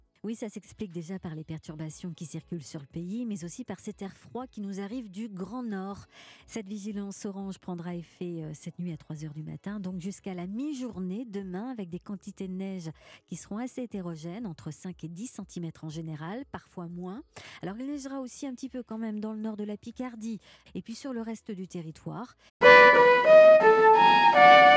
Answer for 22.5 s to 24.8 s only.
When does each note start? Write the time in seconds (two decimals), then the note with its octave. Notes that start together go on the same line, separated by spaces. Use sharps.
22.63 B4 D5
22.96 B4
23.27 D#5
23.61 A4 A5
23.95 G#5 A#5
24.36 D5 F#5